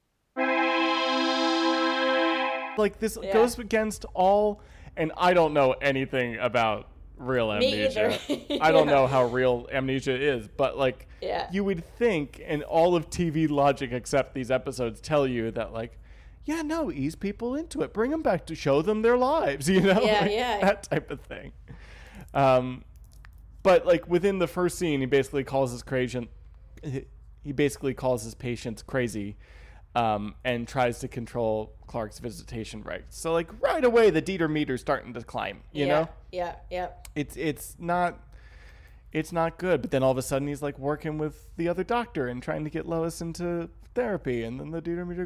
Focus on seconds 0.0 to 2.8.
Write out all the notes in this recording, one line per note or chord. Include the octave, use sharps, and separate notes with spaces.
C4 E4 C5 G#5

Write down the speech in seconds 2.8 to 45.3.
like this Yeah. goes against all, and I don't know anything about real Me amnesia. either. I don't know how real amnesia is, but like, Yeah. you would think, and all of TV logic except these episodes tell you that like, yeah, no, ease people into it, bring them back to show them their lives, you know, Yeah, Like, yeah. that type of thing. Um, but like within the first scene, he basically calls his patient. He basically calls his patients crazy, um, and tries to control Clark's visitation rights. So like right away, the Dieter meter's starting to climb. You yeah, know, Yeah, yeah. it's it's not it's not good. But then all of a sudden, he's like working with the other doctor and trying to get Lois into therapy, and then the Dieter meter